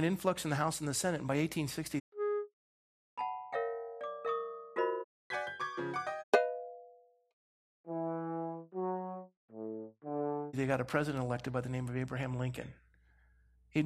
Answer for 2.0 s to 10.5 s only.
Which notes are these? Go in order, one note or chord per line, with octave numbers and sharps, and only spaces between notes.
G#4
F#5 A5 B5
A#4 C#5 E5 F5 G5
D5 D6
A#4 E5 C#6 D#6
F4 F#4 A#4 C5 D#5 B5
D5 F#5 G#5 G6 G#6 B6
G6
C#6 D6 G#6
C#3 F3
F#5 D6
D#5 G5
B4 D#5 F5
E3
F#3
A2
D3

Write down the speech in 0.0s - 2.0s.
an influx in the House and the Senate, and by 1860,